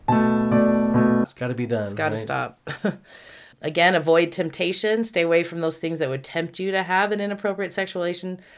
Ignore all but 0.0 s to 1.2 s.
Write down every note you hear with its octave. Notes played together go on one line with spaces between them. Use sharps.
B2 A3 A5
B2 A3 D5
B2 A3